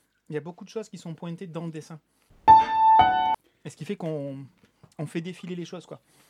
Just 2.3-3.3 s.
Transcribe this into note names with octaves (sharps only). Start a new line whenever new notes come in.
A5
F#5